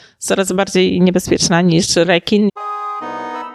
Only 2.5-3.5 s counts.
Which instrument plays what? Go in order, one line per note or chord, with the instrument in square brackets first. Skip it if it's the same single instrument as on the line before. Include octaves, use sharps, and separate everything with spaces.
[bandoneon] G#4 [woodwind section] G5 C6 D#6
[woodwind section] C2 [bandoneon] B3 D#4 D#5
[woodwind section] B5 E6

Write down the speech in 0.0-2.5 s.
Coraz bardziej niebezpieczna niż rekin.